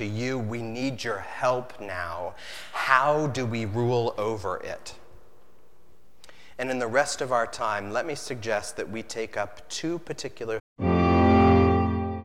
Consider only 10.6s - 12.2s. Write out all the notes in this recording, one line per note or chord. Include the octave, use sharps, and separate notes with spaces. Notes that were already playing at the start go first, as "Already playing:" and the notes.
F2 A2 G4